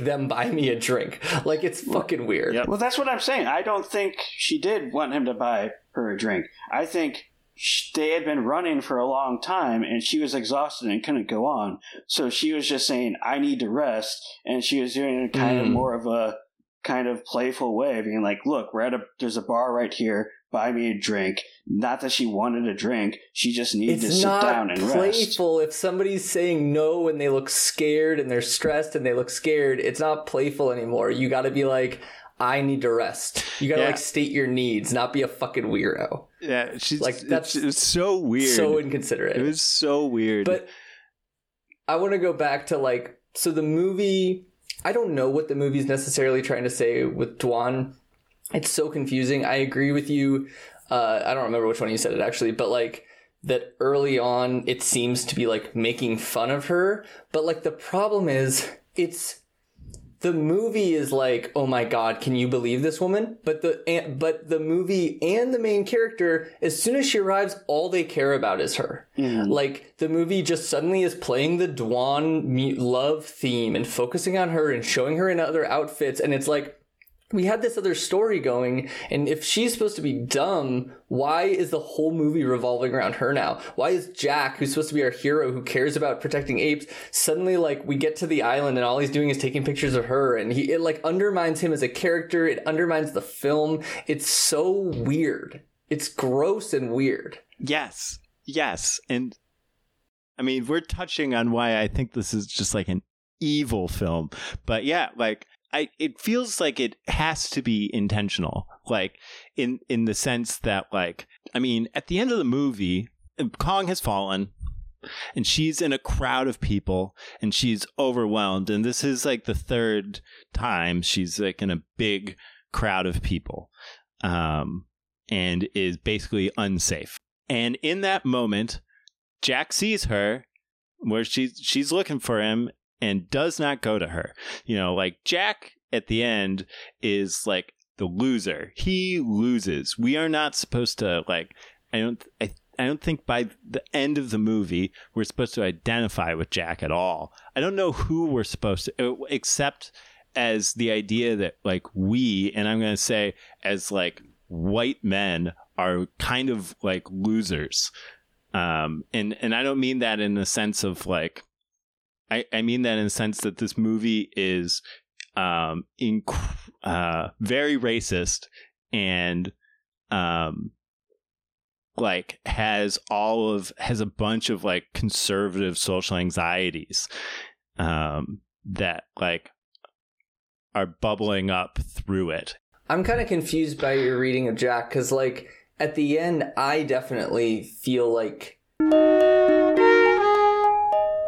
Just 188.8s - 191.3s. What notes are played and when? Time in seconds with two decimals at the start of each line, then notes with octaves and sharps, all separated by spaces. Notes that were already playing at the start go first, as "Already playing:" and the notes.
Already playing: D#4
188.91 F#4 D#5
189.21 D#5
189.48 D#4
189.77 F#4 A#4
190.06 G#5
190.20 G#4
190.35 G#5
190.64 G#5
190.92 D#5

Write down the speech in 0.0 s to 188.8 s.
them buy me a drink. Like it's fucking weird. Yep. Well, that's what I'm saying. I don't think she did want him to buy her a drink. I think they had been running for a long time and she was exhausted and couldn't go on. So she was just saying, I need to rest. And she was doing it kind of Mm. more of a kind of playful way of being like, look, we're at a, there's a bar right here. Buy me a drink. Not that she wanted a drink. She just needed to sit down and rest. playful. If somebody's saying no and they look scared and they're stressed and they look scared, it's not playful anymore. You got to be like, I need to rest. You got to Yeah. like state your needs, not be a fucking weirdo. yeah she's Like, like that's that's it's so weird So inconsiderate. it was so weird But I want to go back to like so the movie. I don't know what the movie's necessarily trying to say with Dwan. It's so confusing. I agree with you. Uh, I don't remember which one you said it actually, but like that early on, it seems to be like making fun of her. But like the problem is, it's the movie is like, oh my god, can you believe this woman? But the but the movie and the main character, as soon as she arrives, all they care about is her. Hmm. Like the movie just suddenly is playing the Dwan love theme and focusing on her and showing her in other outfits, and it's like. We had this other story going, and if she's supposed to be dumb, why is the whole movie revolving around her now? Why is Jack, who's supposed to be our hero who cares about protecting apes, suddenly like we get to the island and all he's doing is taking pictures of her and he it like undermines him as a character, it undermines the film. It's so weird. it's gross and weird. Yes. Yes. And I mean, we're touching on why I think this is just like an evil film. But yeah, like I it feels like it has to be intentional. Like in in the sense that like I mean, at the end of the movie, Kong has fallen and she's in a crowd of people and she's overwhelmed and this is like the third time she's like in a big crowd of people um and is basically unsafe and in that moment jack sees her where she's she's looking for him and does not go to her you know like jack at the end is like the loser he loses we are not supposed to like i don't i I don't think by the end of the movie we're supposed to identify with Jack at all. I don't know who we're supposed to, uh, except as the idea that like we, and I'm going to say as like white men are kind of like losers. Um, and, and I don't mean that in the sense of like, I, I mean that in the sense that this movie is, um, uh, very racist and, um, like has all of has a bunch of like conservative social anxieties um that like are bubbling up through it. I'm kind of confused by your reading of Jack because, like, at the end, I definitely feel like